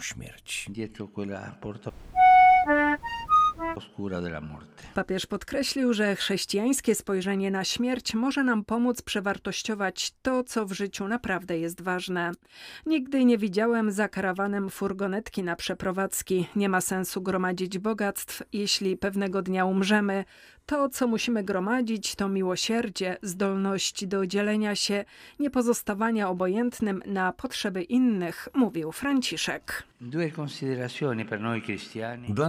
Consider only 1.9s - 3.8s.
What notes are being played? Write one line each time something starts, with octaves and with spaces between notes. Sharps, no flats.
F#5
D4
A#5
D#6
E4